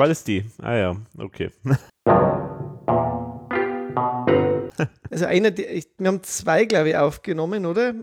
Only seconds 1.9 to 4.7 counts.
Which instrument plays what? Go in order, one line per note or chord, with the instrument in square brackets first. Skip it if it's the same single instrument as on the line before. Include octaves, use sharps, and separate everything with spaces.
[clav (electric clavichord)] G#1 C#2 G2 F3 F#3
E2 A#2
B3 F4 G4
B2
G1 C4 B4 F#5 A#5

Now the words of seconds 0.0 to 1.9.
war das die? Ah ja, okay.